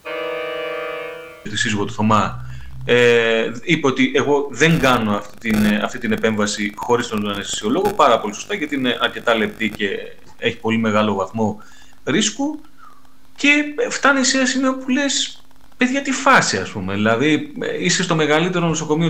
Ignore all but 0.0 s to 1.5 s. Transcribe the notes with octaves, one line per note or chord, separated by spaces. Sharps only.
D#3 E3 D5 D#5